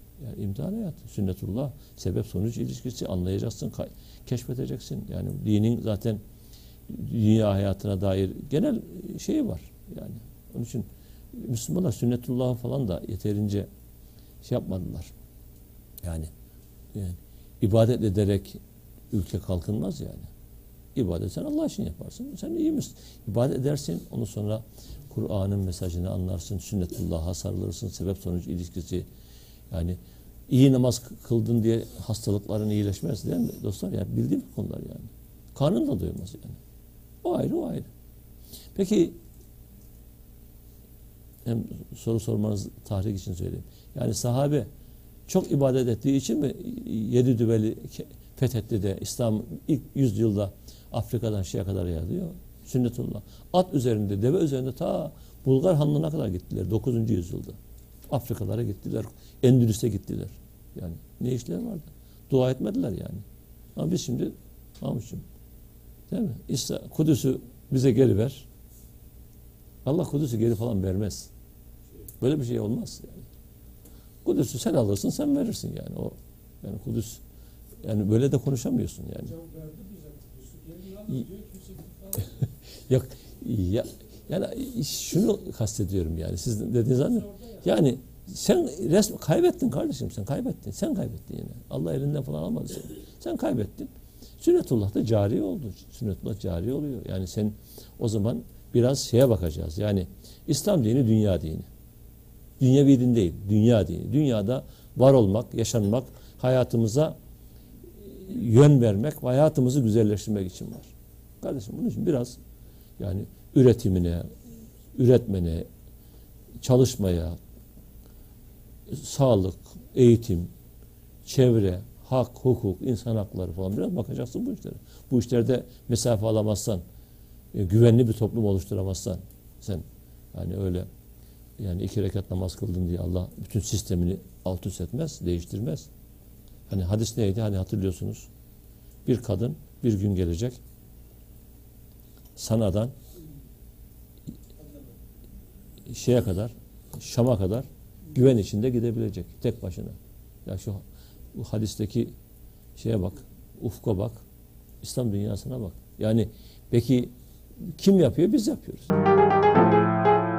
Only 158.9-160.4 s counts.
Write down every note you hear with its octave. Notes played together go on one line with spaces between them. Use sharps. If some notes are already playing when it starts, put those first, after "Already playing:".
Already playing: G2 D#3 F#3
G4
G#4
G4
G#4
A2 F3 A4
G#4
G#4